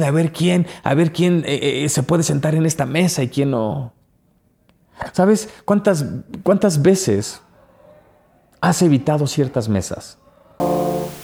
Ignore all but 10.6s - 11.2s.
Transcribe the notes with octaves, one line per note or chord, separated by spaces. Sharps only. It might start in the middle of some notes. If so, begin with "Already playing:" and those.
Already playing: D2 D3 F3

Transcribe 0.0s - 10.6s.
a ver quién, a ver quién eh, eh, se puede sentar en esta mesa y quién no. ¿Sabes cuántas, cuántas veces has evitado ciertas mesas?